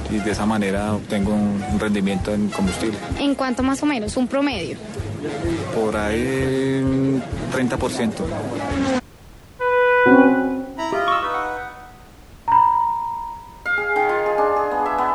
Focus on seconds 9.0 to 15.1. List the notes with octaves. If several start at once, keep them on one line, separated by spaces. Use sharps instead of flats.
B4
C4 C#4 F#4
E4 A#5 B5
F4 G4 D#5
C#6 E6
D#4 B4
F#5
A#5 B5
F5
G#4
D#3
F4
G#4
D4
G#4
B3
E5
B3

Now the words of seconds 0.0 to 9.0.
Y de esa manera obtengo un, un rendimiento en combustible. ¿En cuánto más o menos? Un promedio. Por ahí un 30%.